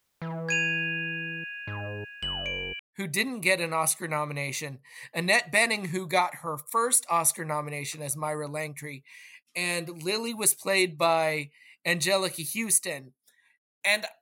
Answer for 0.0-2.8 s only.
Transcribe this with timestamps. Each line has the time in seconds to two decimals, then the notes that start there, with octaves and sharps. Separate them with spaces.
0.22 E3
0.49 G#6 D#7 F7
1.67 G#2
2.23 F#1 F#7
2.46 D7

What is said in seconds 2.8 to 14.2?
who didn't get an Oscar nomination, Annette Bening, who got her first Oscar nomination as Myra Langtry, and Lily was played by Anjelica Huston. And